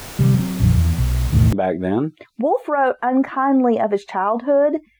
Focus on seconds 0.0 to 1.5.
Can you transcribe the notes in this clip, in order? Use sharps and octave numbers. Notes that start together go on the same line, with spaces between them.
C3 D#3 G3
F#3 C4
A#1 F2 D#3
E2
B1
B1 E2 A2 D#3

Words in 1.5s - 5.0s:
back then. Wolfe wrote unkindly of his childhood